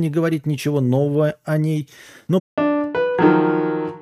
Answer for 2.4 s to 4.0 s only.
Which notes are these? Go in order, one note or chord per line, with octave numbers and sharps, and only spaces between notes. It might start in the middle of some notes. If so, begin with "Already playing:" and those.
D4
B4
D#3 F3 F#3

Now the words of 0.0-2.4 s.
не говорит ничего нового о ней, но